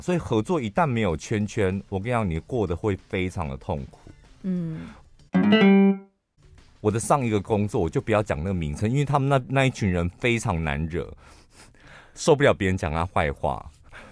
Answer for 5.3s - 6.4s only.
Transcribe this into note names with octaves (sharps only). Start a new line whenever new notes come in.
F#2
G#2
A3
G3